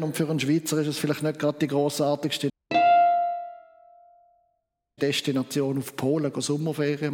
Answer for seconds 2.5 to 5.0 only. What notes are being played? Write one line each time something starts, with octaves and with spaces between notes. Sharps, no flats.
E5 F5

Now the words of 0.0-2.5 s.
und für einen Schweizer ist es vielleicht nicht gerade die großartigste